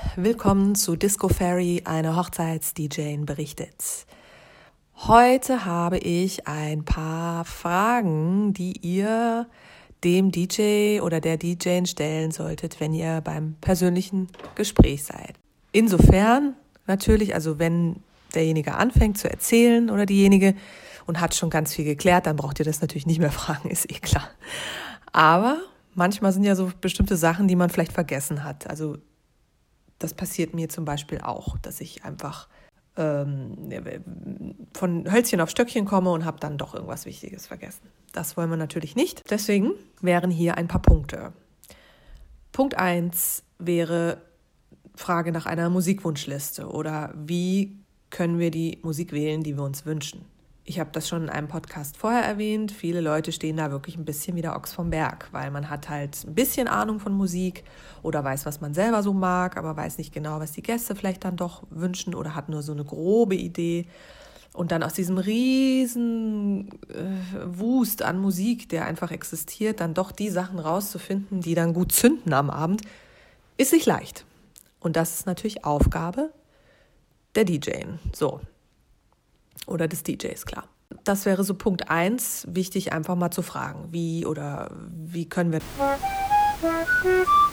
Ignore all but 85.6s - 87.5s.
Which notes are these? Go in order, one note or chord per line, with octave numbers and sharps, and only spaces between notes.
C#4
G5
G#5
E4
F#6
F#4
D6